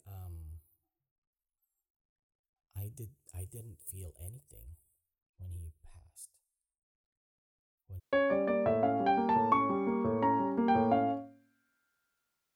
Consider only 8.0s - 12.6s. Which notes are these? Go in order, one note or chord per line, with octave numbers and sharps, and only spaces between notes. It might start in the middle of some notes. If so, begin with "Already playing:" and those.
C#4 C#5
G3 D5
A#3 D5
A2 E5
C#4 F5
G3
G5
A#3
A5
A2
C#4 C#6
G3
A#3
A2
C#4 A#5
G3
A#3
G5
A2
C#4 F5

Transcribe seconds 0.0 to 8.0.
um I did I didn't feel anything when he passed. When